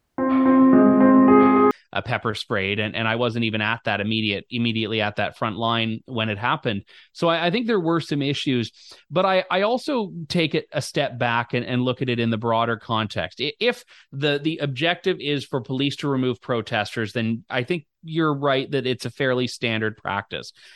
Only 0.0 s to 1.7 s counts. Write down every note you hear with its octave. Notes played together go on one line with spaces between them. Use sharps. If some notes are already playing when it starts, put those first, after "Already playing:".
C4
C4
G#3
C4
G#4
G#4